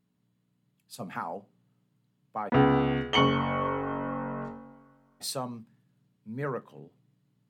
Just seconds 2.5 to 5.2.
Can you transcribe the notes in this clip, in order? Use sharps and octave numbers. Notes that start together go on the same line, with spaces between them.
C#2 B3
F#1 C#6 C#7 F#7 G7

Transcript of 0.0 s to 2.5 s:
Somehow, by